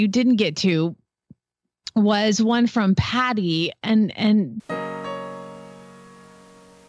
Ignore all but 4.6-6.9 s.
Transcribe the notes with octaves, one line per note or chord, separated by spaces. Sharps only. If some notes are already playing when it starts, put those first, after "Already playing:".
C#3 F#3 A#3 C#4 D#5
C#5